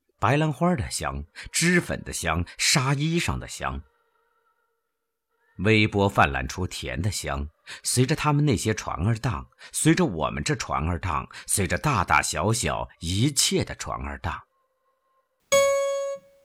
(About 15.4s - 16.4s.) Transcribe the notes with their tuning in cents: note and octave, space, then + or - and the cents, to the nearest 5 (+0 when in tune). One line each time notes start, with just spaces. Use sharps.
C#5 +0 C#6 +0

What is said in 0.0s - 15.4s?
白兰花的香，脂粉的香，纱衣裳的香，微波泛滥出甜的香。随着他们那些船儿荡，随着我们这船儿荡，随着大大小小一切的船儿荡，